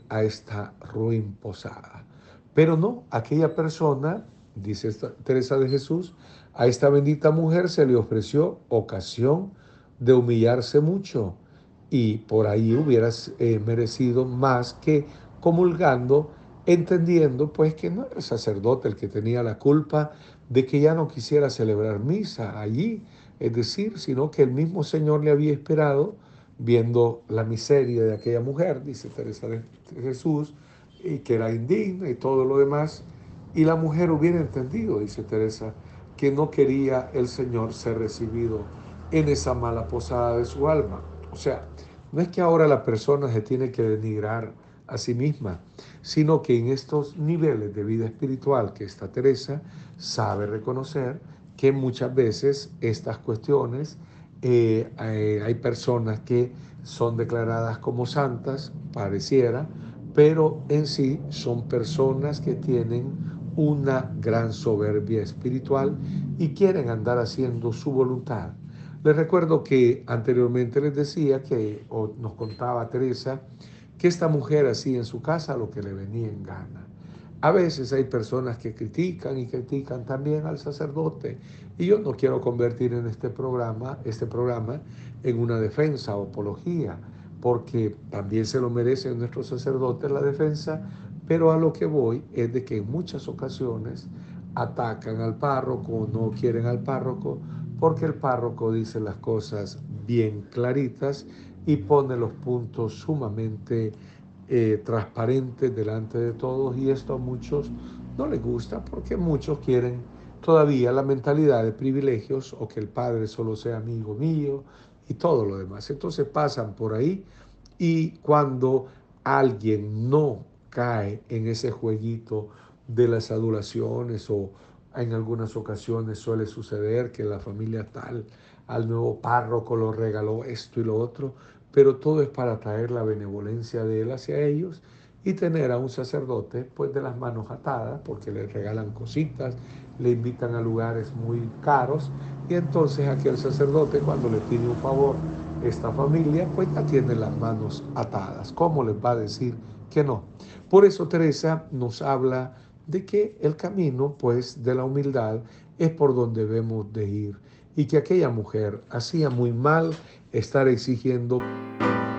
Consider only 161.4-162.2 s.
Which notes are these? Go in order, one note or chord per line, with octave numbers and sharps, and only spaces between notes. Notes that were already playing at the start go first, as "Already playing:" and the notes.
Already playing: A2 G3 C4 G4 B4
A2 G3 C4 G4 B4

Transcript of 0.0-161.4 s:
a esta ruin posada. Pero no, aquella persona, dice Teresa de Jesús, a esta bendita mujer se le ofreció ocasión de humillarse mucho y por ahí hubieras eh, merecido más que comulgando, entendiendo pues que no era el sacerdote el que tenía la culpa de que ya no quisiera celebrar misa allí, es decir, sino que el mismo Señor le había esperado viendo la miseria de aquella mujer, dice Teresa de Jesús, y que era indigna y todo lo demás, y la mujer hubiera entendido, dice Teresa, que no quería el Señor ser recibido en esa mala posada de su alma. O sea, no es que ahora la persona se tiene que denigrar a sí misma, sino que en estos niveles de vida espiritual que está Teresa sabe reconocer que muchas veces estas cuestiones eh, eh, hay personas que son declaradas como santas, pareciera, pero en sí son personas que tienen una gran soberbia espiritual y quieren andar haciendo su voluntad. Les recuerdo que anteriormente les decía que, o nos contaba Teresa, que esta mujer hacía en su casa lo que le venía en gana. A veces hay personas que critican y critican también al sacerdote. Y yo no quiero convertir en este programa, este programa en una defensa o apología, porque también se lo merecen nuestros sacerdotes la defensa, pero a lo que voy es de que en muchas ocasiones atacan al párroco o no quieren al párroco porque el párroco dice las cosas bien claritas y pone los puntos sumamente eh, delante de todos y esto a muchos no les gusta porque muchos quieren todavía la mentalidad de privilegios o que el padre solo sea amigo mío y todo lo demás. Entonces pasan por ahí y cuando alguien no cae en ese jueguito de las adulaciones o en algunas ocasiones suele suceder que la familia tal al nuevo párroco lo regaló esto y lo otro, pero todo es para traer la benevolencia de él hacia ellos y tener a un sacerdote pues de las manos atadas porque le regalan cositas, le invitan a lugares muy caros y entonces aquel sacerdote cuando le pide un favor esta familia pues ya tiene las manos atadas. ¿Cómo les va a decir que no? Por eso Teresa nos habla de que el camino pues de la humildad es por donde debemos de ir y que aquella mujer hacía muy mal estar exigiendo